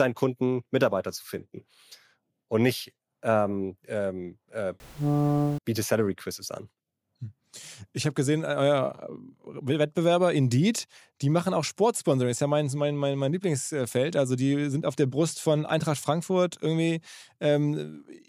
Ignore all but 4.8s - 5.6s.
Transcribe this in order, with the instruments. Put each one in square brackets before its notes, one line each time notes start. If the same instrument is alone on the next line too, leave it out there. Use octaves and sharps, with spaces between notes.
[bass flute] D3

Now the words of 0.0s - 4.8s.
deinen Kunden, Mitarbeiter zu finden. Und nicht ähm, ähm, äh,